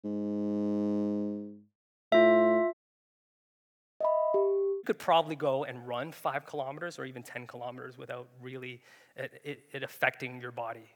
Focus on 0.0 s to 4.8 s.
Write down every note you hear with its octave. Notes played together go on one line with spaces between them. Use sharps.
G#2
A2 F4 E5
D#5 E5 B5
G4